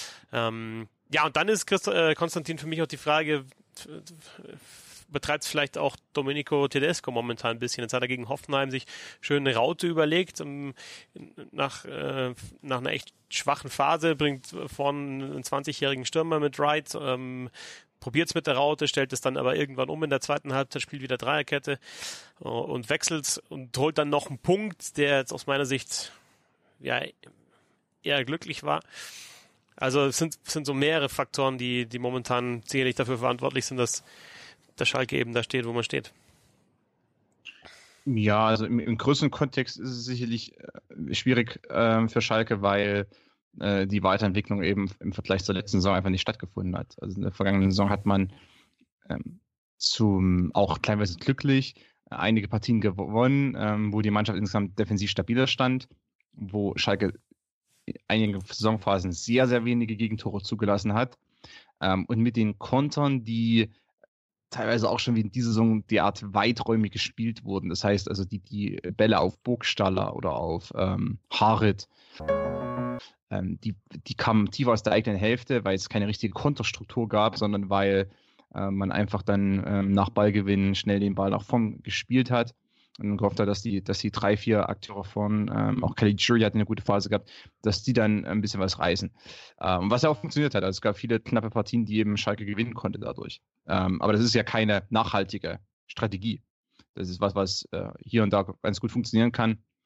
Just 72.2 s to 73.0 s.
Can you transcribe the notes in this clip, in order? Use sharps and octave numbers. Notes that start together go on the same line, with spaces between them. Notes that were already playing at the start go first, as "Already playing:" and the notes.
Already playing: D#2
G#3 C#5
B2
B2
B2